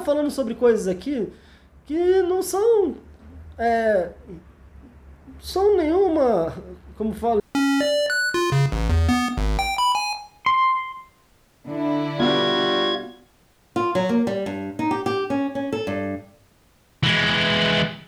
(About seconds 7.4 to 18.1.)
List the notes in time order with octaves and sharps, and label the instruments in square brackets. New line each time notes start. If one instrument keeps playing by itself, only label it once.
[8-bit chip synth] C#4
D5
F#6
F4
C#3
A1
E2
B3
G#1
G5
B5
G#5
[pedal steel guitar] C6
[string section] D3 D4 E4
[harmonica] G3 F#4 [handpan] B3 [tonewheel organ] F4 G#6
[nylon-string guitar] F4
F#3
A#3
G3
G2
D#4
G4
G4
C#4
C#4
A4
G2
[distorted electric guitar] E3 G#3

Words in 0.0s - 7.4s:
falando sobre coisas aqui que não são é, são nenhuma como fala